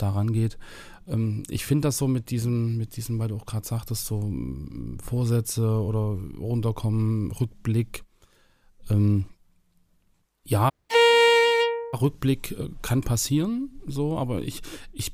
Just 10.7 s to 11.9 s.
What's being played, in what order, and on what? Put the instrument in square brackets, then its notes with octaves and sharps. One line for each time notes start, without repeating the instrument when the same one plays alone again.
[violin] A#4